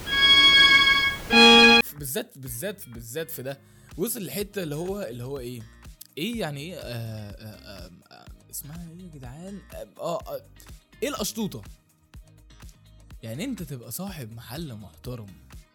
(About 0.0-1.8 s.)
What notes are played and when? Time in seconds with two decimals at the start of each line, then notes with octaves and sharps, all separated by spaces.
0.11 C#6 G#6
1.32 A#3 G#5